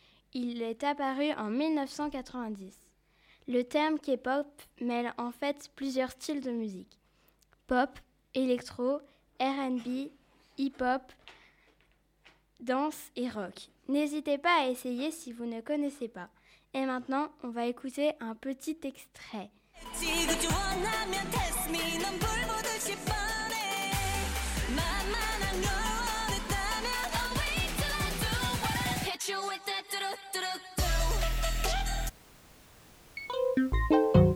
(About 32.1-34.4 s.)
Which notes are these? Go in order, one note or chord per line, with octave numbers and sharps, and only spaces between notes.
C#7
B4 C5
C4
A1 C6 A#6
D#4 A4 C5 G5
C#2 G2 D#3 F#3 F#4 C5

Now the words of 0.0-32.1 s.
Il est apparu en 1990. Le terme K-pop mêle en fait plusieurs styles de musique. Pop, électro, RB, hip-hop, danse et rock. N'hésitez pas à essayer si vous ne connaissez pas. Et maintenant, on va écouter un petit extrait.